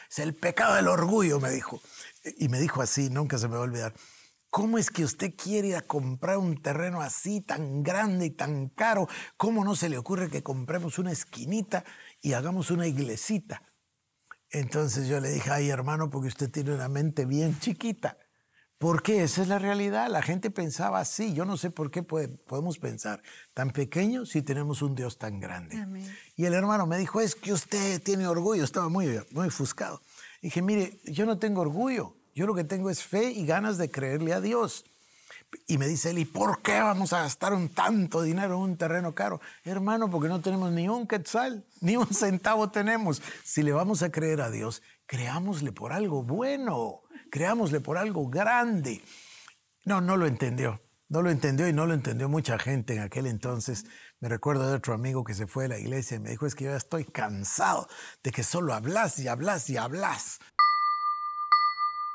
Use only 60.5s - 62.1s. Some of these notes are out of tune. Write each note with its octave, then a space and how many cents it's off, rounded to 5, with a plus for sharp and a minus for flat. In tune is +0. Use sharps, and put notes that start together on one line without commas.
D6 +35
D6 +40